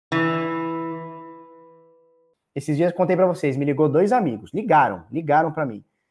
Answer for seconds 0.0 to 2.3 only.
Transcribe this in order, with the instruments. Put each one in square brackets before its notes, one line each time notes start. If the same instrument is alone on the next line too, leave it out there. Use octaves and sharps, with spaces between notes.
[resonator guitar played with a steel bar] E3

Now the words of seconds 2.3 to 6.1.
Esses dias contei para vocês, me ligou dois amigos, ligaram, ligaram para mim.